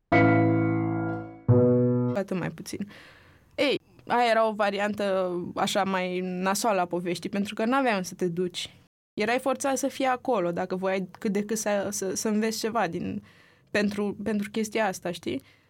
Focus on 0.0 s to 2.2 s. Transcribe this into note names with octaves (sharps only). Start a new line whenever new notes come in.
A1 E4 F5 B6 C#7
B2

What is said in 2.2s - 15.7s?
atât mai puțin. Ei, aia era o variantă așa mai nasoală a poveștii, pentru că n-aveai să te duci. Erai forțat să fii acolo, dacă voiai cât de cât să, să, să înveți ceva din, pentru, pentru chestia asta, știi?